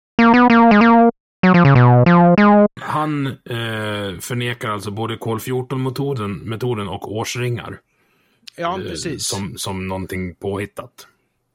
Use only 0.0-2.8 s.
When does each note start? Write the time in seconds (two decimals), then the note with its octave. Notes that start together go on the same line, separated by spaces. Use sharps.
0.19 A#3
0.34 B3
0.50 A#3
0.71 G#3
0.81 A#3
1.43 F#3
1.54 F3
1.65 C#3
1.75 B2
2.06 F3
2.38 G#3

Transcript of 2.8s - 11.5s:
han eh, förnekar alltså både kol 14-metoden metoden och årsringar. Ja, precis. Som, som någonting påhittat.